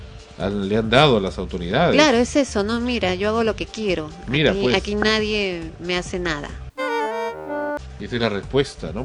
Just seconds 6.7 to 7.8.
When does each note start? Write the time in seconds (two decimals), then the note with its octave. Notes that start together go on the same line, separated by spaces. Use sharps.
6.78 D4 C5
6.89 A#4
7.01 A3 A4
7.12 A#4
7.25 D#2
7.47 D4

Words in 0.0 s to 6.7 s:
han- le han dado a las autoridades. Claro, es eso, ¿no? Mira, yo hago lo que quiero. Mira, aquí, pues. aquí nadie me hace nada.